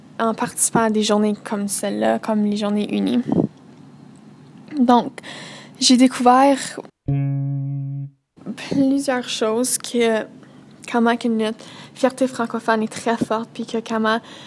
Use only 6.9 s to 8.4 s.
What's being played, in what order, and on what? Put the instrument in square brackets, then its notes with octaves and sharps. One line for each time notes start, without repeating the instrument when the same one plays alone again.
[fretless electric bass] C#3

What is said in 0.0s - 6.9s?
en participant à des journées comme celle-là, comme les journées unies. Donc, j'ai découvert